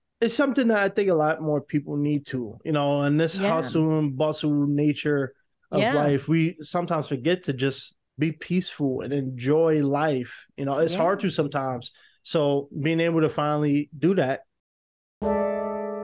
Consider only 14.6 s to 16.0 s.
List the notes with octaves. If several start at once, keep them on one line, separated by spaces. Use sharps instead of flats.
G#3 A4 D5 E5